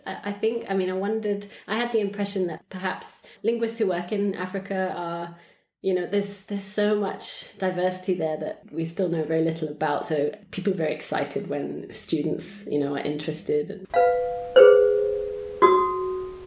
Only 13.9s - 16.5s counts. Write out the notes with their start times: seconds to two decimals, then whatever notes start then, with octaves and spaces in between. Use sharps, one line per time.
13.94 B4 F5
14.56 G#4 B4 C5
15.62 F#4 D#6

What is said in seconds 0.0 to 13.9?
I, think, I mean, I wondered, I had the impression that perhaps linguists who work in Africa are you know there's there's so much diversity there that we still know very little about. So people are very excited when students you know are interested.